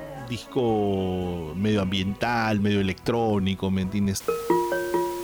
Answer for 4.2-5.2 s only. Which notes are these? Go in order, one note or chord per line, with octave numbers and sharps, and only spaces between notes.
A#4
F4
C#5
F4